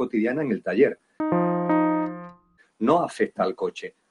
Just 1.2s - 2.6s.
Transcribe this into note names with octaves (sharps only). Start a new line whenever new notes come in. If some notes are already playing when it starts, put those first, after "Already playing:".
Already playing: D#4
F3
D#4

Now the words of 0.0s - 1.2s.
cotidiana en el taller.